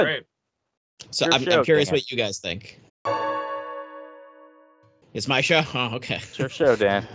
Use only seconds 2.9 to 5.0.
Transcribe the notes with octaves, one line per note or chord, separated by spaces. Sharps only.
D#4 B4 C#5 A5 C#6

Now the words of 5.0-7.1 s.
It's my show. Oh, okay. It's your show, Dan.